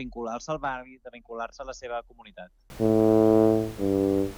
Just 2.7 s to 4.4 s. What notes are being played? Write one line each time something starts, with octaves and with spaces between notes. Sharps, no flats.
A2
G2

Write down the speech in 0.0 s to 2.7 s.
vincular-se al barri, de vincular-se a la seva comunitat.